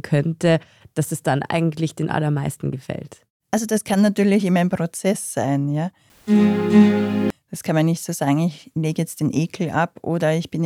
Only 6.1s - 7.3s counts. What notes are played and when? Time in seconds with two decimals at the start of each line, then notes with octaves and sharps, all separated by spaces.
6.28 G#2 F3 G#3 C4 F4 G#4
6.71 G#3